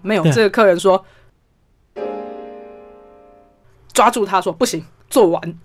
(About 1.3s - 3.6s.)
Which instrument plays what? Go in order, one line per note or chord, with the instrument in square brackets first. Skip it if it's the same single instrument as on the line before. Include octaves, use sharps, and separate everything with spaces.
[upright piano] G#3 A#3 C4 D4 G4 G#4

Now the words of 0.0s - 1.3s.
没有，这个客人说